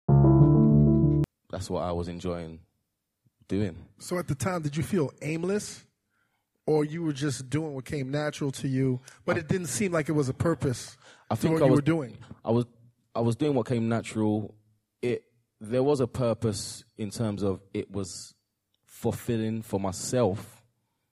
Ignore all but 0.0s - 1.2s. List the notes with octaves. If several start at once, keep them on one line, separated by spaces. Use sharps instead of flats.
C#2
E4
D3
A3
D2
E4
D3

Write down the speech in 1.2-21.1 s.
that's what I was enjoying doing. So at the time, did you feel aimless, or you were just doing what came natural to you, but it didn't seem like it was a purpose I think what I you was were doing? I was I was doing what came natural. It there was a purpose in terms of it was fulfilling for myself,